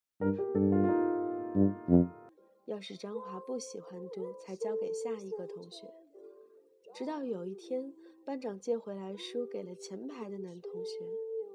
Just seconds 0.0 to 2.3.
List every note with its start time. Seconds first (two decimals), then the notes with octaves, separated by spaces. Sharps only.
0.21 G2 A#4
0.38 G4
0.55 G2 A4
0.72 F4
0.84 F4
0.88 D#4
1.55 G2
1.89 F2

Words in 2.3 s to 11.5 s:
要是张华不喜欢读，才交给下一个同学。直到有一天，班长借回来书给了前排的男同学，